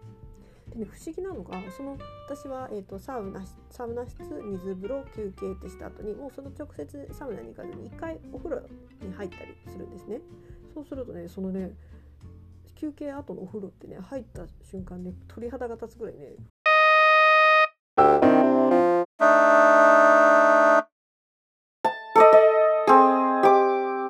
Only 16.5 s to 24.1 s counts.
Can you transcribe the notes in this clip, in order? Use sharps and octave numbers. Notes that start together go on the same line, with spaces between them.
D#5
D2 G4 G5 E6
D#3 C4 D4 E4
C3
F3
A3 D4 D#4
A5
A4 D5 D#5
D#5
C4 G#4
G4 D6